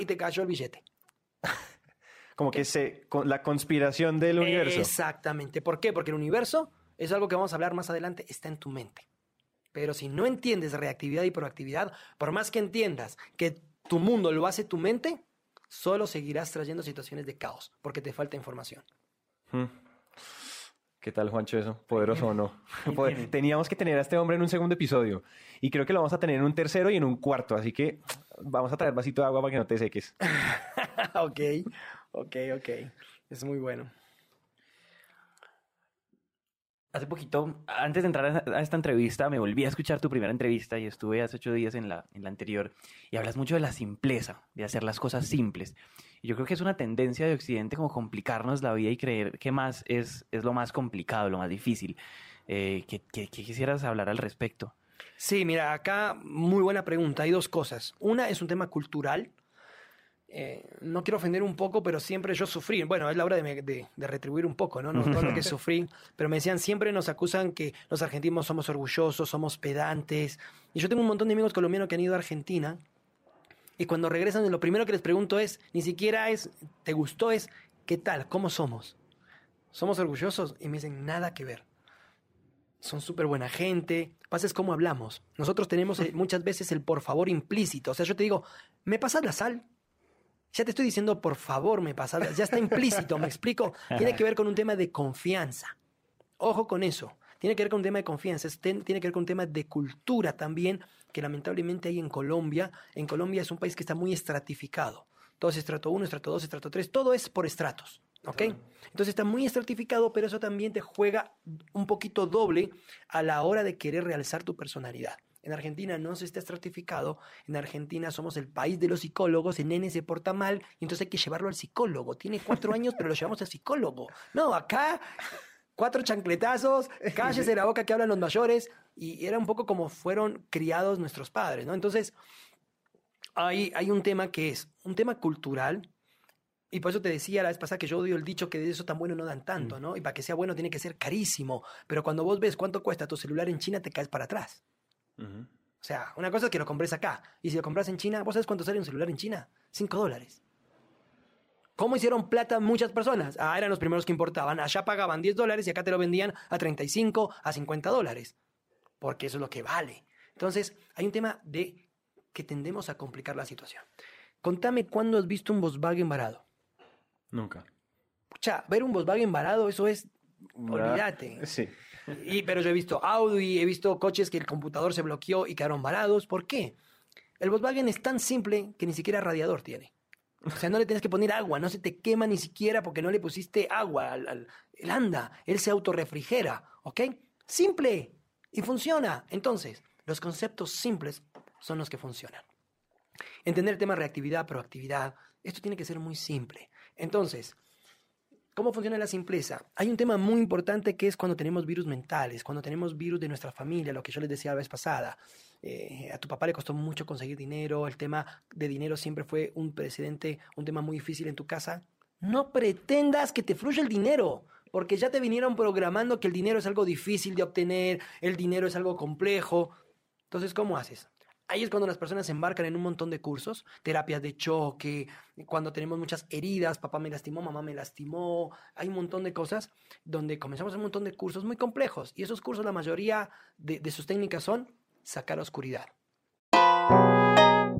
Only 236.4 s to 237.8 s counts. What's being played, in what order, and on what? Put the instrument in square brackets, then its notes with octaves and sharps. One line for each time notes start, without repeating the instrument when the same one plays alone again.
[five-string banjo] F3 [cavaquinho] B4 B5
[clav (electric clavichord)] B2 F#3 G4 [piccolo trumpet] G#4
[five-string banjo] D#5 A#5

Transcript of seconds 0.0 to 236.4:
y te cayó el billete. Como que se, la conspiración del universo. Exactamente. ¿Por qué? Porque el universo es algo que vamos a hablar más adelante, está en tu mente. Pero si no entiendes reactividad y proactividad, por más que entiendas que tu mundo lo hace tu mente, solo seguirás trayendo situaciones de caos, porque te falta información. Mm. ¿Qué tal, Juancho, eso? ¿Poderoso o no? Teníamos que tener a este hombre en un segundo episodio. Y creo que lo vamos a tener en un tercero y en un cuarto. Así que vamos a traer vasito de agua para que no te seques. ok, ok, ok. Es muy bueno. Hace poquito, antes de entrar a a esta entrevista, me volví a escuchar tu primera entrevista y estuve hace ocho días en la, en la anterior y hablas mucho de la simpleza, de hacer las cosas simples. Yo creo que es una tendencia de Occidente como complicarnos la vida y creer que más es, es lo más complicado, lo más difícil. Eh, ¿qué, qué- qué quisieras hablar al respecto? Sí, mira, acá muy buena pregunta. Hay dos cosas. Una es un tema cultural. Eh, no quiero ofender un poco, pero siempre yo sufrí. Bueno, es la hora de, me- de- de retribuir un poco, ¿no? No todo lo que sufrí. Pero me decían, siempre nos acusan que los argentinos somos orgullosos, somos pedantes. Y yo tengo un montón de amigos colombianos que han ido a Argentina. Y cuando regresan, lo primero que les pregunto es, ni siquiera es, ¿te gustó? Es, ¿qué tal? ¿Cómo somos? ¿Somos orgullosos? Y me dicen, nada que ver son súper buena gente. Pasa es cómo hablamos. Nosotros tenemos eh, muchas veces el por favor implícito. O sea, yo te digo, ¿me pasas la sal? Ya te estoy diciendo, por favor, me pasas. Ya está implícito, ¿me explico? Tiene que ver con un tema de confianza. Ojo con eso. Tiene que ver con un tema de confianza. Tiene que ver con un tema de cultura también, que lamentablemente hay en Colombia. En Colombia es un país que está muy estratificado. Todo es estrato 1, estrato 2, estrato 3. Todo es por estratos. ¿Ok? Entonces está muy estratificado, pero eso también te juega un poquito doble a la hora de querer realzar tu personalidad. En Argentina no se está estratificado. En Argentina somos el país de los psicólogos. El nene se porta mal y entonces hay que llevarlo al psicólogo. Tiene cuatro años, pero lo llevamos al psicólogo. No, acá cuatro chancletazos, cállese la boca que hablan los mayores. Y era un poco como fueron criados nuestros padres, ¿no? Entonces, hay, hay un tema que es un tema cultural. Y por eso te decía la vez pasada que yo odio el dicho que de eso tan bueno no dan tanto, ¿no? Y para que sea bueno tiene que ser carísimo. Pero cuando vos ves cuánto cuesta tu celular en China, te caes para atrás. O sea, una cosa es que lo compres acá. Y si lo compras en China, ¿vos sabes cuánto sale un celular en China? Cinco dólares. ¿Cómo hicieron plata muchas personas? Ah, eran los primeros que importaban. Allá pagaban 10 dólares y acá te lo vendían a 35, a 50 dólares. Porque eso es lo que vale. Entonces, hay un tema de que tendemos a complicar la situación. Contame cuándo has visto un Volkswagen varado. Nunca. Pucha, ver un Volkswagen varado, eso es. Olvídate. Sí. Y, pero yo he visto Audi, he visto coches que el computador se bloqueó y quedaron varados. ¿Por qué? El Volkswagen es tan simple que ni siquiera radiador tiene. O sea, no le tienes que poner agua, no se te quema ni siquiera porque no le pusiste agua. Él anda, él se autorrefrigera, ¿ok? Simple y funciona. Entonces, los conceptos simples son los que funcionan. Entender el tema reactividad, proactividad, esto tiene que ser muy simple. Entonces, ¿Cómo funciona la simpleza? Hay un tema muy importante que es cuando tenemos virus mentales, cuando tenemos virus de nuestra familia, lo que yo les decía la vez pasada. Eh, a tu papá le costó mucho conseguir dinero, el tema de dinero siempre fue un precedente, un tema muy difícil en tu casa. No pretendas que te fluya el dinero, porque ya te vinieron programando que el dinero es algo difícil de obtener, el dinero es algo complejo. Entonces, ¿cómo haces? Ahí es cuando las personas se embarcan en un montón de cursos, terapias de choque, cuando tenemos muchas heridas, papá me lastimó, mamá me lastimó, hay un montón de cosas donde comenzamos un montón de cursos muy complejos. Y esos cursos, la mayoría de, de sus técnicas son sacar oscuridad.